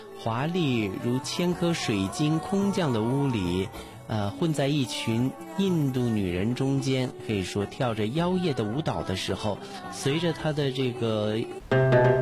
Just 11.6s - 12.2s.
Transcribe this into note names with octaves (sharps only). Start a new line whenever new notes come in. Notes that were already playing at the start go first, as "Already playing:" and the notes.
C3
B2
C3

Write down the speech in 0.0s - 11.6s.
华丽如千颗水晶空降的屋里，呃混在一群印度女人中间，可以说跳着妖艳的舞蹈的时候，随着她的这个